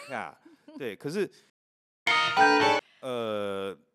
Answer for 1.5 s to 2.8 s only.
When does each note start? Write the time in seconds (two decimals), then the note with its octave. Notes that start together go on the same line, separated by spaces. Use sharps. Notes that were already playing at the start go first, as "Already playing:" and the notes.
2.07 F4 A#4 D#5 A#5 C#7
2.37 D3 A3 B4 G5 G6
2.61 D#4 G#4 A4 D5 B5 C#6 F#6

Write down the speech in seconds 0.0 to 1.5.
呀。对，可是